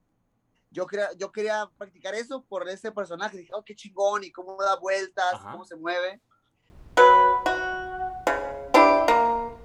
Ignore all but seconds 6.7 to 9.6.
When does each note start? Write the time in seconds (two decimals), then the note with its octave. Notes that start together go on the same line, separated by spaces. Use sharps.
6.97 F#3 B4
7.46 F#4
8.27 C#3
8.74 D4 E4 G4
9.08 A#3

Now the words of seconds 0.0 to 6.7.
Yo quería, yo quería practicar eso por ese personaje. Dije, oh, qué chingón, y cómo da vueltas, cómo se mueve.